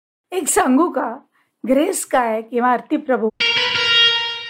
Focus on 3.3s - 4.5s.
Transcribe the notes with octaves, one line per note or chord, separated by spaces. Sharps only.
A#4
B4
A#4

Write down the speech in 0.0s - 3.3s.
एक सांगू का? ग्रेस काय किंवा आरती प्रभू